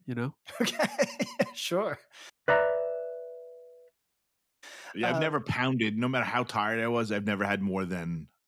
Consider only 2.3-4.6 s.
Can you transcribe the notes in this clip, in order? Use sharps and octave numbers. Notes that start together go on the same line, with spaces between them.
B4 D5 E5 A#5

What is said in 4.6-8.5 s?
yeah, I've uh, never pounded. No matter how tired I was, I've never had more than